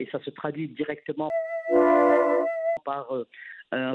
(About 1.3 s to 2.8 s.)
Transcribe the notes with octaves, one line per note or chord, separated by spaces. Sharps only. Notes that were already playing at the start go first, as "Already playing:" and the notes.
Already playing: E5
D4 F4 B4